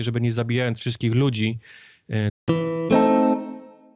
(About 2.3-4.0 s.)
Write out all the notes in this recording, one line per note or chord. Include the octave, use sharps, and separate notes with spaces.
E3
A3 C4 D#4 A4